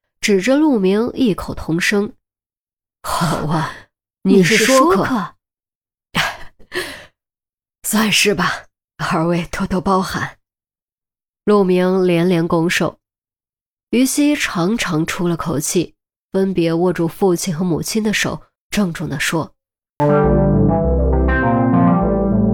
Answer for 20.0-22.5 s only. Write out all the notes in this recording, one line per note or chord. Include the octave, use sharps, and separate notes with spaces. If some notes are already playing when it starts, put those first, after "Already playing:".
Already playing: D3
G3
A#1
A#1
A2
E3
C2
C2
C3
C4
A#2
A#2
F3
G3
A1
A1
A2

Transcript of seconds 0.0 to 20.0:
指着陆明异口同声：“好啊，你是说客，算是吧。”二位多多包涵。陆明连连拱手，于西长长出了口气，分别握住父亲和母亲的手，郑重地说